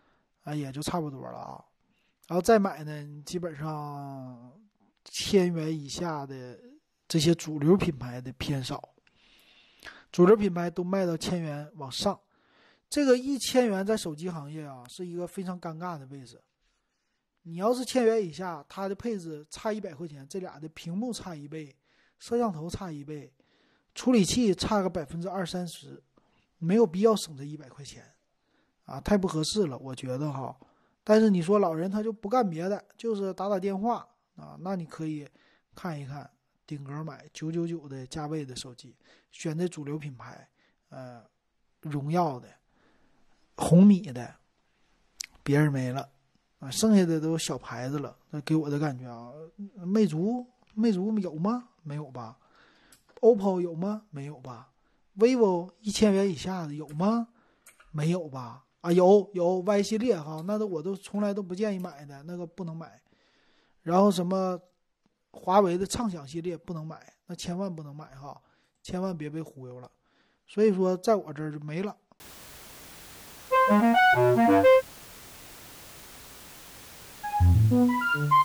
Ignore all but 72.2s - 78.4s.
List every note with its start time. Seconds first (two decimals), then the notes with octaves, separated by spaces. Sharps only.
73.52 C5
73.69 G#3
73.82 A#3
73.95 F#5
74.14 B2
74.36 A#3
74.48 G2
74.64 C5
77.23 G#5
77.40 F2
77.54 A2
77.71 B3
77.88 B5
78.01 F6
78.14 D3
78.31 C6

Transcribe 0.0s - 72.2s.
啊，也就差不多了啊。然后再买呢，基本上千元以下的这些主流品牌的偏少。主流品牌都卖到千元往上，这个一千元在手机行业啊是一个非常尴尬的位置。你要是千元以下，它的配置差一百块钱，这俩的屏幕差一倍，摄像头差一倍，处理器差个百分之二三十，没有必要省这一百块钱。啊，太不合适了，我觉得哈。但是你说老人他就不干别的，就是打打电话啊，那你可以看一看顶格买九九九的价位的手机，选的主流品牌，呃，荣耀的、红米的，别人没了啊，剩下的都小牌子了。那给我的感觉啊，魅族，魅族有吗？没有吧？OPPO 有吗？没有吧？vivo 一千元以下的有吗？没有吧？啊，有有 Y 系列哈，那都我都从来都不建议买的，那个不能买。然后什么华为的畅享系列不能买，那千万不能买哈，千万别被忽悠了。所以说，在我这儿就没了，